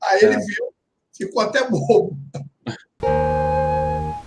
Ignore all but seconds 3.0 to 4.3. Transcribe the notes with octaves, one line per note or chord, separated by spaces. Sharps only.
D#2 A#4 C5 G#5